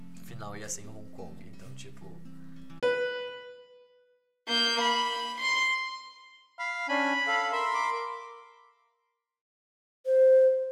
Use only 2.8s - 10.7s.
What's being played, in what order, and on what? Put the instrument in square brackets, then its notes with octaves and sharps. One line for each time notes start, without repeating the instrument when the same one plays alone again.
[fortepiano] B4
[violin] A#3 G6
B5
C6
[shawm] F5 [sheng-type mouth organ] B5
[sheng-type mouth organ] C#4 D4 G#5 [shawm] B5
[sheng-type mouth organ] A4 F5
[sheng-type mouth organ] A#4 B5 C6 [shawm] E5
[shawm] D6
[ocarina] C5